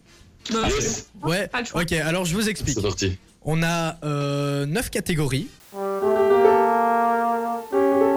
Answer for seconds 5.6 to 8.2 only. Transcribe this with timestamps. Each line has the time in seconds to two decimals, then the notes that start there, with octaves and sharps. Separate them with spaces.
5.74 G3
6.02 A3 G4
6.16 G4
6.30 A#3 G4
6.44 A4
7.72 C#4 G4
7.92 G4
8.01 A4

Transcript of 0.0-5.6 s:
Bah, Yes. Ouais. Ok, alors je vous explique. C'est parti. On a euh, 9 catégories.